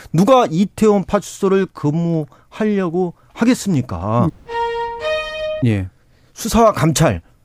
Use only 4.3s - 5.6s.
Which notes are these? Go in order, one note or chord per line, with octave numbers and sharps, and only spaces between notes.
A#4
D#5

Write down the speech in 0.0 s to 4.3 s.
누가 이태원 파출소를 근무하려고 하겠습니까?